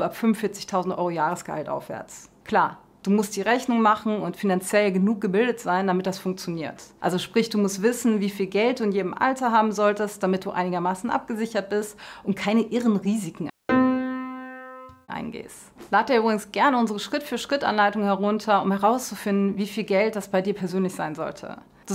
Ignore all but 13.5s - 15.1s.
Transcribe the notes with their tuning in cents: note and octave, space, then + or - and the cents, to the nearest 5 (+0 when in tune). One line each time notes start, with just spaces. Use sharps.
C4 -30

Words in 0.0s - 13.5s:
ab 45.000 Euro Jahresgehalt aufwärts. Klar, Du musst die Rechnung machen und finanziell genug gebildet sein, damit das funktioniert. Also sprich, du musst wissen, wie viel Geld du in jedem Alter haben solltest, damit du einigermaßen abgesichert bist und keine irren Risiken